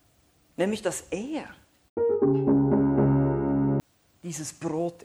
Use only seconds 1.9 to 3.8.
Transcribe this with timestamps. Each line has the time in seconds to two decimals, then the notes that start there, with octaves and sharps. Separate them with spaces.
1.97 A#4
2.09 G#4
2.22 C#3 G4
2.47 C#2
2.71 C#2
2.98 C#2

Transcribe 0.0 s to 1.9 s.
nämlich dass er